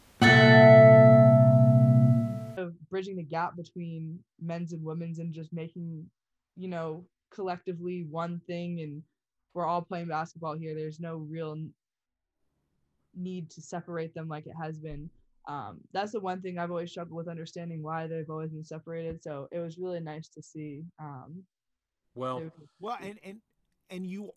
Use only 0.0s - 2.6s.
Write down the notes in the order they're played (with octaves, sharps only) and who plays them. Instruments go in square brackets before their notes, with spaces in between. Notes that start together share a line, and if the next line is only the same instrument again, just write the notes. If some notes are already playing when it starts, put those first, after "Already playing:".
[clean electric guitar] C2 A#2 [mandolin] A4 E5 F#5